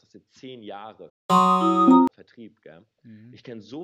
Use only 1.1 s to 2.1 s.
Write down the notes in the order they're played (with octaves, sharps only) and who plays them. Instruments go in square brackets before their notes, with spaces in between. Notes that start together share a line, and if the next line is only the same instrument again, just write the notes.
[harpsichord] F#3 [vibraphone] C6 C#6 [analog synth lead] D#6
[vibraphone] E4
[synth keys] C4 [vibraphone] F4 A#5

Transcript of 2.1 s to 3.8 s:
Vertrieb. Gell? Mhm. Ich kenne so